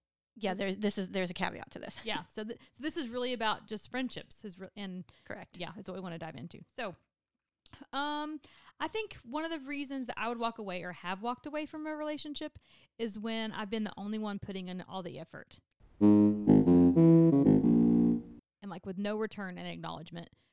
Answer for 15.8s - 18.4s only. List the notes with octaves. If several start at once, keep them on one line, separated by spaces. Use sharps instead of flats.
G#2
G#1
F2
E3
C#3
G#1
A#1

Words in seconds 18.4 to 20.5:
and like with no return and acknowledgement